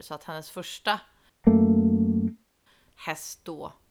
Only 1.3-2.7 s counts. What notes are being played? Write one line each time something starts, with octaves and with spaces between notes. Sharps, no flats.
F#2 A3 A#3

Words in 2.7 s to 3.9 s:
häst då